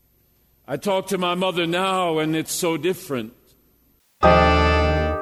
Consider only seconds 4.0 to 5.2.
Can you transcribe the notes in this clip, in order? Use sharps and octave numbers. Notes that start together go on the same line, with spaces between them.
A#1 D#2 F3 D4 G4 A4 D#5 D#6